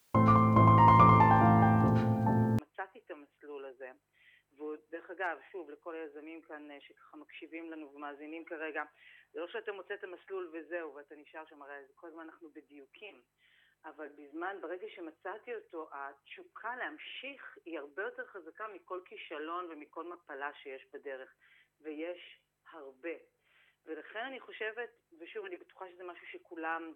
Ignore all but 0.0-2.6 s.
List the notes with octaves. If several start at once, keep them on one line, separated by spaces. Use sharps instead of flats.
A2 E3 A3 C4 C6
D6
C6
A2 E3 A3 C4 C6
C6
A#5
C6
A2 E3 A3 C4 D6
C6
A5
G5
A2 E3 A3 C4 F5
G5
A#2 A3 C4
A#2 A3 C4 A5